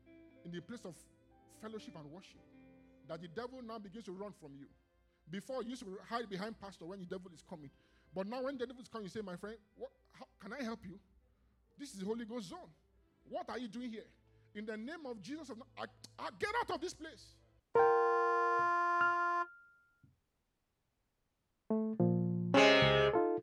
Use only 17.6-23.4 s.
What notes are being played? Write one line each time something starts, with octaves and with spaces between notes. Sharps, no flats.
F4 A#4 G5
F6
A3
A#2 F3
C3 G#3 C#4 G#4
C#2
D#4 F4 A4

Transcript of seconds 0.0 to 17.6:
in the place of fellowship and worship. That the devil now begins to run from you. Before you used to hide behind pastor when the devil is coming. But now when the devil is coming, you say, My friend, what how, can I help you? This is the Holy Ghost zone. What are you doing here? In the name of Jesus, I, I get out of this place.